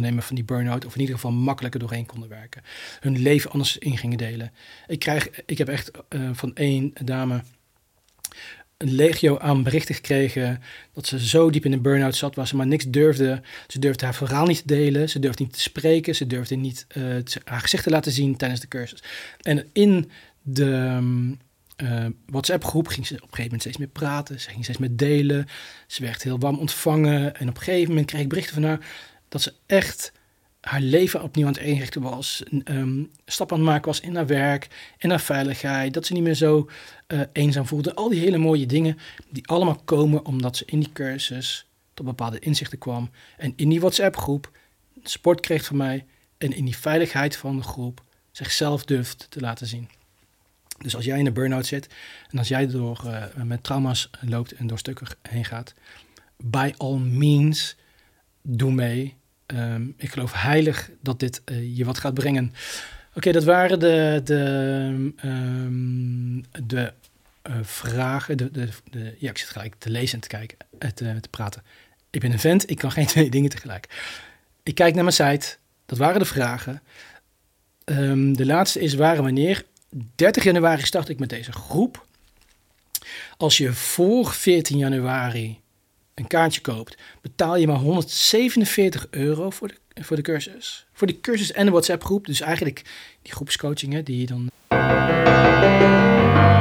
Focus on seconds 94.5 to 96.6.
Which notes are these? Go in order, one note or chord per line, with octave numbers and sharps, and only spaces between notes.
C2
C2
E3
C2
C2
G3
G3
A#3
G1
G2